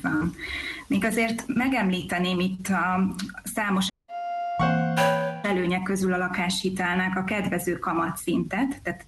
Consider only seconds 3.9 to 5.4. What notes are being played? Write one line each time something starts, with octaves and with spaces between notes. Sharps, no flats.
F5
E3 A#3 C4 C5 F#5 C#6
B4 C#5 G5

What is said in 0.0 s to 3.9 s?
van. Még azért megemlíteném itt a számos